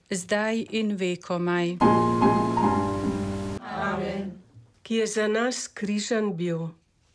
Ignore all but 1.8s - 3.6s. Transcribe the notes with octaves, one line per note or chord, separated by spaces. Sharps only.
A#2 F3 G#3 G#5 C6
A#2 F3 G#3 G#5 C6
A#5
G2 G3 G#5 C6
G2 G3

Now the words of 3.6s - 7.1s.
Amen. ki je za nas križan bil.